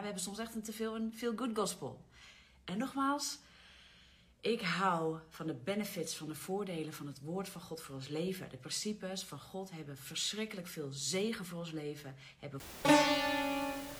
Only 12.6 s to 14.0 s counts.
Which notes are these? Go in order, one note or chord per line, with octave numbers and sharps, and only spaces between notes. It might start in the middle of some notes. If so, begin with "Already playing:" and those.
C#4 D4